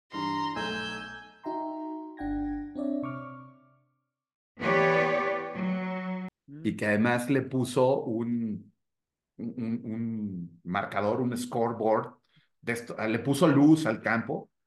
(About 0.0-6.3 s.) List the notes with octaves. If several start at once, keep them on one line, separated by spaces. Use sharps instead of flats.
G2 E3 A#5 C6 C7
B1 A3 G#5 A#5 E6 G6
D#4 F#4 E5 G5 A#5 C6
G1 D4 F#5 G5 G#6 A#6
C4 D4 C#5 D5 E5
C3 C#6 D6 F6
E3 B3 G4 B4 C#5 D5
F#3